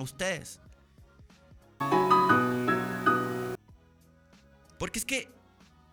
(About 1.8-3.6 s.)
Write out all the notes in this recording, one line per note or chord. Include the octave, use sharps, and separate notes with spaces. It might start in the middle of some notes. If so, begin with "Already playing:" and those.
Already playing: C#3 A5 C#6 G#6
F#3 G#5 B5
B5 D#6
B2 D#6 F#6
F#3 E6 G#6
B2 D#6 F#6